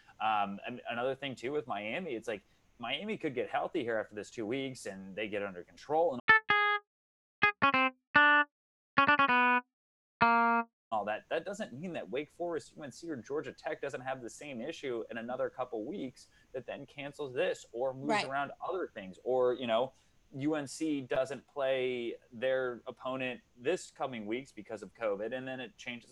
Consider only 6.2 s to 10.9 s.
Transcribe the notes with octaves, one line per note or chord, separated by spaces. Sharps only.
A4
G#4
G#4
C#4
C4
D4
C#4
D4
C#4
B3
A#3